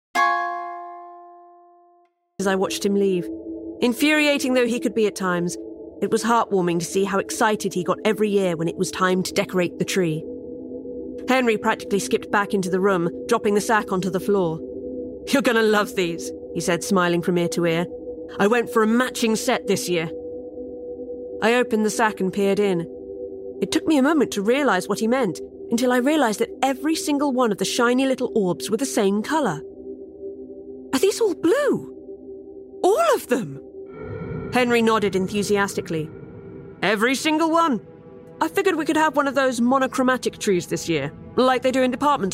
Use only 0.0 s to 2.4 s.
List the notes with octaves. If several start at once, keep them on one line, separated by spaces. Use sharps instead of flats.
F4 G#5 C#6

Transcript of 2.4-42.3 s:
as I watched him leave. Infuriating though he could be at times, it was heartwarming to see how excited he got every year when it was time to decorate the tree. Henry practically skipped back into the room, dropping the sack onto the floor. You're gonna love these, he said, smiling from ear to ear. I went for a matching set this year. I opened the sack and peered in. It took me a moment to realize what he meant, until I realized that every single one of the shiny little orbs were the same color. Are these all blue? All of them? Henry nodded enthusiastically. Every single one. I figured we could have one of those monochromatic trees this year, like they do in department